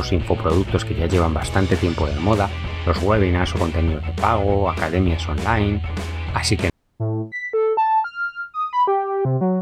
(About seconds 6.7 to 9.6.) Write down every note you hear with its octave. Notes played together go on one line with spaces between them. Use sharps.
A2
B6
A4
A5
F6
D#6
B5
G4
C3
F#3